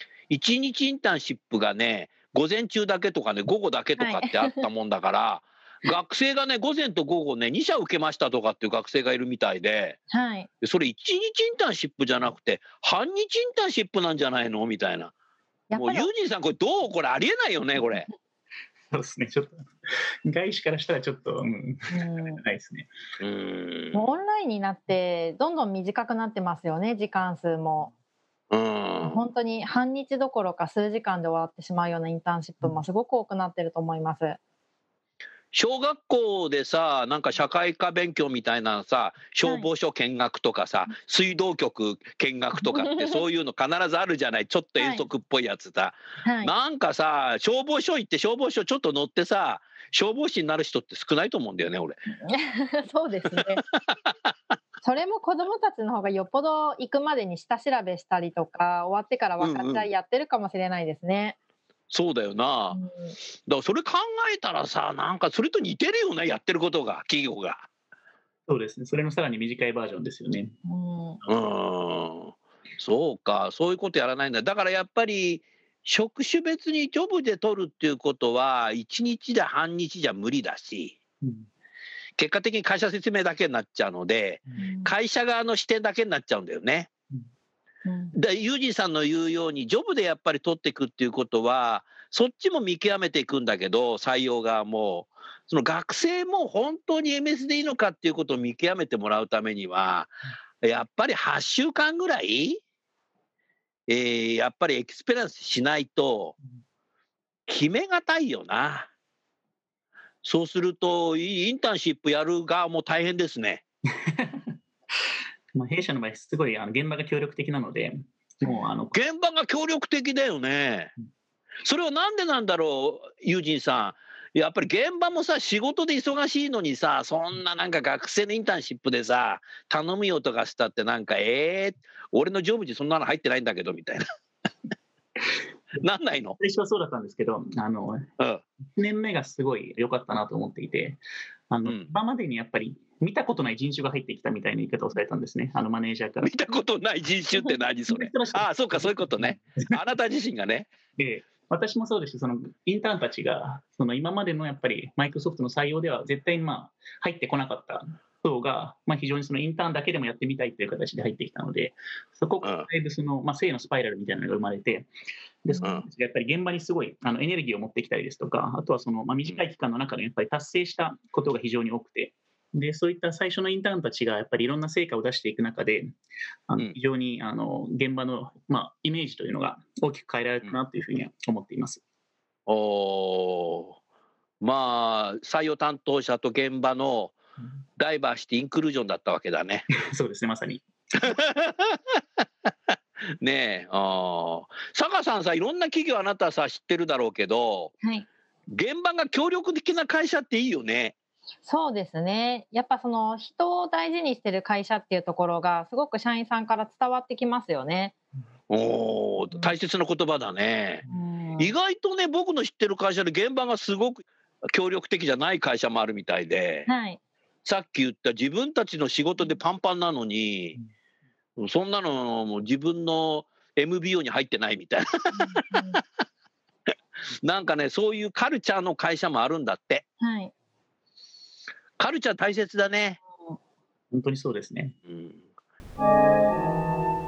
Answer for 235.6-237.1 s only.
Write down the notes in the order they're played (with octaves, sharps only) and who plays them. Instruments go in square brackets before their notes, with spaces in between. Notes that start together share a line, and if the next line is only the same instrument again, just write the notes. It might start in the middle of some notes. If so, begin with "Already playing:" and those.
[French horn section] D3 G#3 C4 [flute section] D#5 G#5 D6
[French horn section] D#3 E3 F#4 [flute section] A5